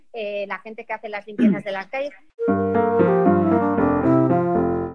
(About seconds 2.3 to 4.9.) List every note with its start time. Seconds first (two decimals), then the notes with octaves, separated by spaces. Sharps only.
2.39 A#4
2.48 G2
2.56 A#4
2.75 A#3 A4
2.91 A#4
2.99 F3
3.08 G4
3.25 G2 F4
3.43 E4
3.51 A#3
3.60 D4
3.78 F1 D4
4.03 C3 E4
4.30 F3 F4
4.55 F1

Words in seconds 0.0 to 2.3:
eh, la gente que hace las limpiezas de las calles.